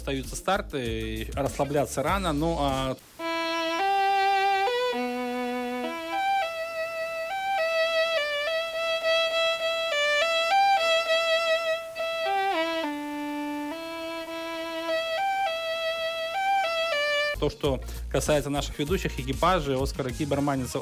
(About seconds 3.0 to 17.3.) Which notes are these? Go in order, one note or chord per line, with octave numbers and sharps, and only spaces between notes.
E4
G4
B4
B3
E4
G5
E5
G5
E5
D5
E5
E5
E5
E5
E5
D5
E5
G5
E5
E5
E5
G4
E4
D4
E4
E4
E5
G5
E5
G5
E5
D5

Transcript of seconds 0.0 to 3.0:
остаются старты, расслабляться рано. Ну, а